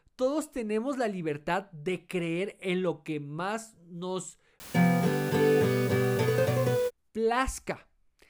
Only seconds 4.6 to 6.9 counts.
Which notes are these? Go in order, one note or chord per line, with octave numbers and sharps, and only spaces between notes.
C3 F3 B3
D3 G3 B3 B4
D3 G3 B3 A4
B2 G3 B3
B2 G3 B3
B2 B3 A4
B4
C5
B2 B3 D5
C5
B4